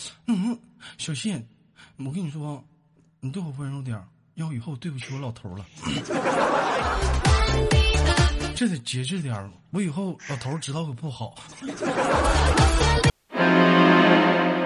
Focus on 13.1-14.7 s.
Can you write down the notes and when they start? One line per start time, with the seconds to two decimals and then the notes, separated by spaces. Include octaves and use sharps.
13.33 F3 F#3 G#3 C4 D#4 E4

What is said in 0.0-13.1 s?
嗯，小谢，我跟你说，你对我温柔点要以后对不起我老头了。这得节制点我以后老头知道可不好。